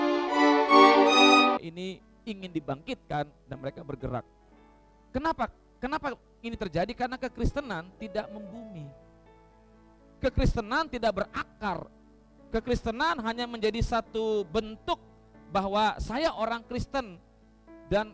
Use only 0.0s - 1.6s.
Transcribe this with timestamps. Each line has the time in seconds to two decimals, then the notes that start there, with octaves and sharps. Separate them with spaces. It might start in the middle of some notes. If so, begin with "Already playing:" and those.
Already playing: D4 F4 G#4
0.31 D4 F#4 A4 B5
0.70 A#3 D4 G4 C#6
1.09 B3 D4 G4 D#6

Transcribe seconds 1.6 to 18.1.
ini ingin dibangkitkan dan mereka bergerak. Kenapa? Kenapa ini terjadi? Karena kekristenan tidak membumi. Kekristenan tidak berakar kekristenan hanya menjadi satu bentuk bahwa saya orang Kristen dan